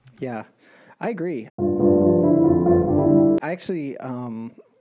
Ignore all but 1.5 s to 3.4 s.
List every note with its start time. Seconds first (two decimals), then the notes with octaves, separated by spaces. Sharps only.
1.58 G2 F4
1.80 G2 F4
2.01 F3 F4
2.23 D3 E4
2.44 F2 F4
2.66 G1 F4
2.87 D3 G4
2.98 E4
3.09 G3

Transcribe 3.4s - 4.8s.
I actually, um,